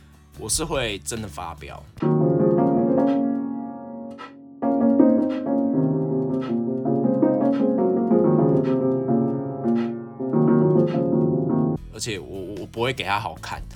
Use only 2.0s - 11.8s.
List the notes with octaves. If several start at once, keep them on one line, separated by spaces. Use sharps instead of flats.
D#3 F#3
C#3 F3
F3 G#3
A#3 C#4
C#4
C4
A#3 C#4
A#3 C#4
A#3 C#4
C4 D#4
C4 D#4
A#3 C#4
C3 D#3
C3
C3
C3
A#2
C3
A#2 C#3
G#3 C4
C4 D#4
A#3 C#4
G#3 C4
F#3 A#3
F#3 A#3
F3 G#3
D#3 F#3
C#3 F3
C3
C3
C3
A#2 C#3
A#2
C3
D#3 F#3
D#3 F#3
D#3 F#3
F3 G#3
C#3 F3
D#3 F#3
C3
C3 D#3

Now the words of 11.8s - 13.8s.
而且我我不会给他好看。